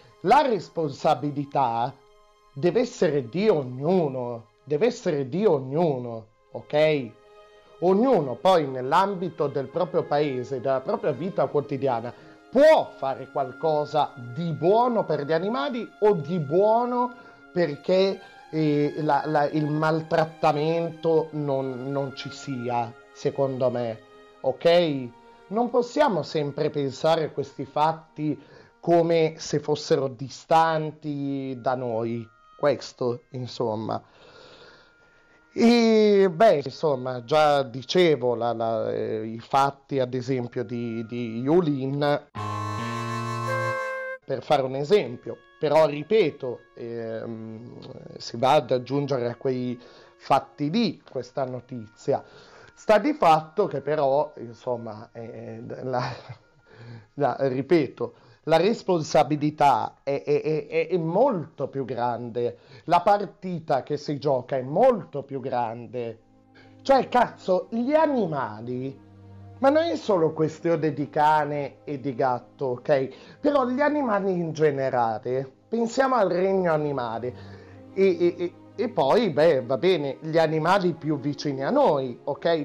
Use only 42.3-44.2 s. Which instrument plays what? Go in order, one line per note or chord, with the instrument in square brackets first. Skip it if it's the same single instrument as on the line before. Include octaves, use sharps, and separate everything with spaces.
[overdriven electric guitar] G#2 [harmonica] A3 C6
[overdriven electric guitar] A#2
[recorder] C5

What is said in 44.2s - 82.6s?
per fare un esempio, però ripeto, ehm, si va ad aggiungere a quei fatti lì questa notizia. Sta di fatto che però, insomma, eh, la, la, ripeto, la responsabilità è, è, è, è, molto più grande, la partita che si gioca è molto più grande. Cioè, cazzo, gli animali, ma non è solo questione di cane e di gatto, ok? Però gli animali in generale, pensiamo al regno animale e, e, e poi, beh, va bene, gli animali più vicini a noi, ok?